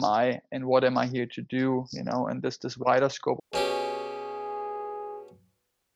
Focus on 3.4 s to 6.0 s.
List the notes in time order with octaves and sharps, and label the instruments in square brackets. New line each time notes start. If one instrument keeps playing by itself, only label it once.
[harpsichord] B2 C#4 G4 [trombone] G#4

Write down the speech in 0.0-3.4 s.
i and what am i here to do you know and this this wider scope